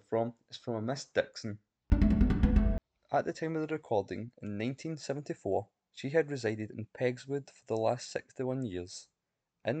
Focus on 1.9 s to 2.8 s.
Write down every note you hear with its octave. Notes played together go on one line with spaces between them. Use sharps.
D4
A3
F#3
B3
D4
B3
A3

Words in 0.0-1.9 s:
from is from a Miss Dixon.